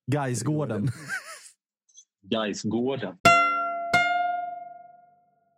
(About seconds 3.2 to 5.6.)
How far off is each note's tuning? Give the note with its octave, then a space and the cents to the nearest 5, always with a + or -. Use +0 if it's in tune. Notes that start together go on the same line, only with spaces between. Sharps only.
F5 -30
F5 +25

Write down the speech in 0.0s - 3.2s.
Gaisgården. Gaisgården.